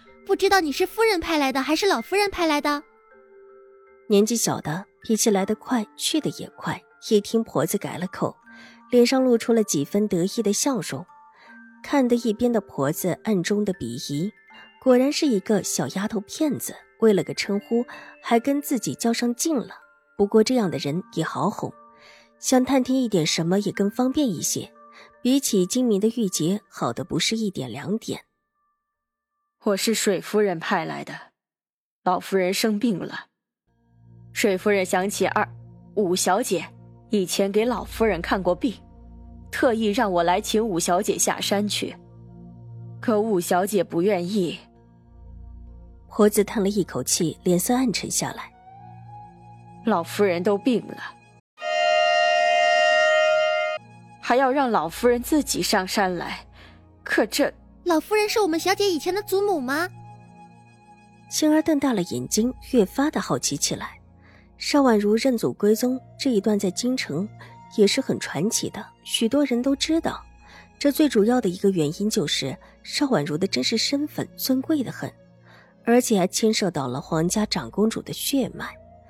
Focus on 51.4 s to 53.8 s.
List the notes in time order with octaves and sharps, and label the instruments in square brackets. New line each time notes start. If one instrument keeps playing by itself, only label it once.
[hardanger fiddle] D#5 F5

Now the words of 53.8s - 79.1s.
还要让老夫人自己上山来，可这老夫人是我们小姐以前的祖母吗？青儿瞪大了眼睛，越发的好奇起来。邵婉如认祖归宗这一段在京城也是很传奇的，许多人都知道。这最主要的一个原因就是邵婉如的真实身份尊贵的很，而且还牵涉到了皇家长公主的血脉。